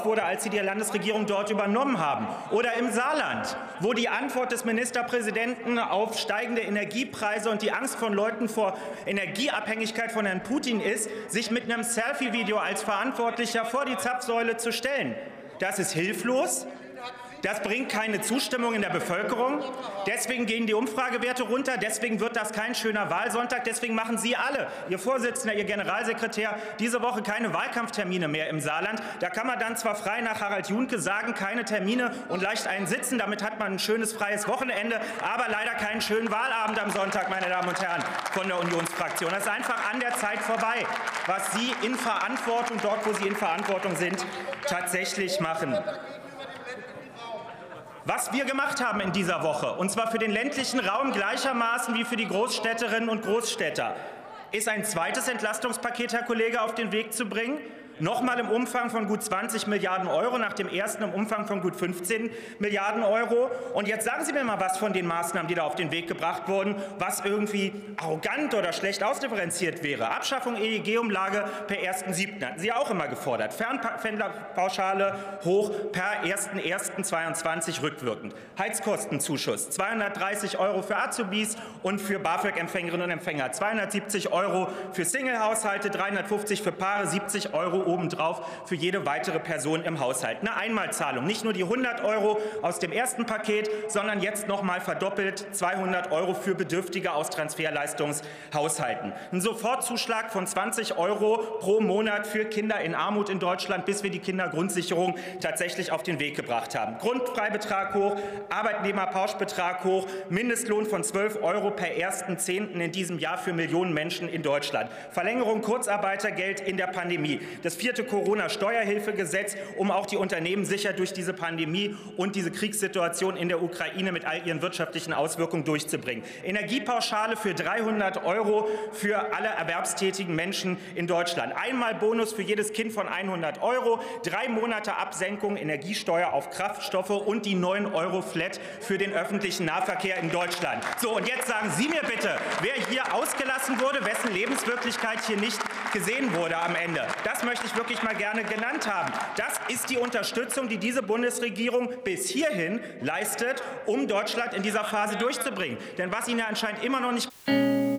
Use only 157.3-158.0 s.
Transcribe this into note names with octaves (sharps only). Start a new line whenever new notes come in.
B2 G#3 C#4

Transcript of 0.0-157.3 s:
wurde, als Sie die Landesregierung dort übernommen haben. Oder im Saarland, wo die Antwort des Ministerpräsidenten auf steigende Energiepreise und die Angst von Leuten vor Energieabhängigkeit von Herrn Putin ist, sich mit einem Selfie-Video als Verantwortlicher vor die Zapfsäule zu stellen. Das ist hilflos. Das bringt keine Zustimmung in der Bevölkerung. Deswegen gehen die Umfragewerte runter. Deswegen wird das kein schöner Wahlsonntag. Deswegen machen Sie alle, Ihr Vorsitzender, Ihr Generalsekretär, diese Woche keine Wahlkampftermine mehr im Saarland. Da kann man dann zwar frei nach Harald Junke sagen, keine Termine und leicht einen sitzen. Damit hat man ein schönes freies Wochenende, aber leider keinen schönen Wahlabend am Sonntag, meine Damen und Herren von der Unionsfraktion. Das ist einfach an der Zeit vorbei, was Sie in Verantwortung, dort wo Sie in Verantwortung sind, tatsächlich machen. Was wir gemacht haben in dieser Woche, und zwar für den ländlichen Raum gleichermaßen wie für die Großstädterinnen und Großstädter, ist ein zweites Entlastungspaket, Herr Kollege, auf den Weg zu bringen nochmal im Umfang von gut 20 Milliarden Euro, nach dem ersten im Umfang von gut 15 Milliarden Euro. Und jetzt sagen Sie mir mal was von den Maßnahmen, die da auf den Weg gebracht wurden, was irgendwie arrogant oder schlecht ausdifferenziert wäre. Abschaffung EEG-Umlage per 1.7. hatten Sie auch immer gefordert. Fernpendlerpauschale hoch per 1.1.22 rückwirkend. Heizkostenzuschuss 230 Euro für Azubis und für BAföG-Empfängerinnen und Empfänger, 270 Euro für Singlehaushalte, 350 für Paare, 70 Euro obendrauf für jede weitere Person im Haushalt. Eine Einmalzahlung, nicht nur die 100 Euro aus dem ersten Paket, sondern jetzt noch mal verdoppelt 200 Euro für Bedürftige aus Transferleistungshaushalten. Ein Sofortzuschlag von 20 Euro pro Monat für Kinder in Armut in Deutschland, bis wir die Kindergrundsicherung tatsächlich auf den Weg gebracht haben. Grundfreibetrag hoch, Arbeitnehmerpauschbetrag hoch, Mindestlohn von 12 Euro per 1.10. in diesem Jahr für Millionen Menschen in Deutschland. Verlängerung Kurzarbeitergeld in der Pandemie das vierte Corona-Steuerhilfegesetz, um auch die Unternehmen sicher durch diese Pandemie und diese Kriegssituation in der Ukraine mit all ihren wirtschaftlichen Auswirkungen durchzubringen. Energiepauschale für 300 Euro für alle erwerbstätigen Menschen in Deutschland. Einmal Bonus für jedes Kind von 100 Euro, drei Monate Absenkung Energiesteuer auf Kraftstoffe und die 9 Euro Flat für den öffentlichen Nahverkehr in Deutschland. So, und jetzt sagen Sie mir bitte, wer hier ausgelassen wurde, wessen Lebenswirklichkeit hier nicht gesehen wurde am Ende. Das möchte ich wirklich mal gerne genannt haben. Das ist die Unterstützung, die diese Bundesregierung bis hierhin leistet, um Deutschland in dieser Phase durchzubringen. Denn was Ihnen ja anscheinend immer noch nicht